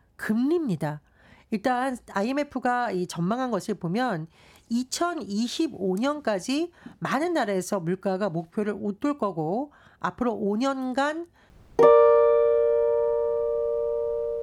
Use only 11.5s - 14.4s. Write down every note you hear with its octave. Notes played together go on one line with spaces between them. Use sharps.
A#4 D5